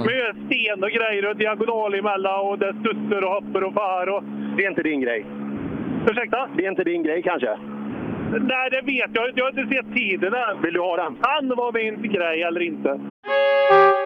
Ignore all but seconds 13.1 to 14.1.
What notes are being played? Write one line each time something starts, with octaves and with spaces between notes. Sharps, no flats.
G#4 C#5
G4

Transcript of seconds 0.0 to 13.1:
med sten och grejer och diagonal emellan och det studsar och hoppar och far. Och... Det är inte din grej? Ursäkta? Det är inte din grej kanske? Nej, det vet jag. Jag har inte sett tiden än. Vill du ha den? Han var min grej eller inte.